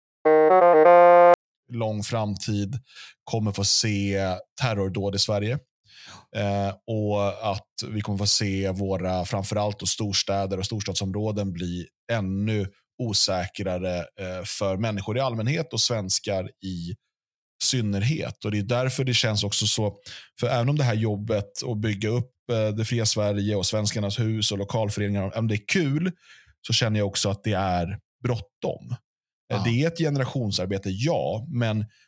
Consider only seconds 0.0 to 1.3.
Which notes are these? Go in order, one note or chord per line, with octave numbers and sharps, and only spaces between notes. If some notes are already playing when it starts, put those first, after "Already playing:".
D#3
F#3
F3
D#3
F3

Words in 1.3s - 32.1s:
lång framtid kommer få se terrordåd i Sverige. Eh, och att vi kommer få se våra, framförallt och storstäder och storstadsområden bli ännu osäkrare eh, för människor i allmänhet och svenskar i synnerhet. Och Det är därför det känns också så, för även om det här jobbet att bygga upp eh, det fria Sverige och Svenskarnas hus och lokalföreningar, om det är kul, så känner jag också att det är bråttom. Ja. Det är ett generationsarbete, ja, men